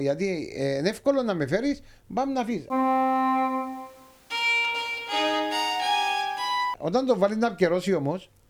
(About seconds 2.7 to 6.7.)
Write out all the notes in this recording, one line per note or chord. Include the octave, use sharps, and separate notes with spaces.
C4
A#4
A#4
D#4 G#4
F#5 A#5
G4 G#5
B5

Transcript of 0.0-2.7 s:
Γιατί ε, είναι εύκολο να με φέρεις, πάμε να φύγεις.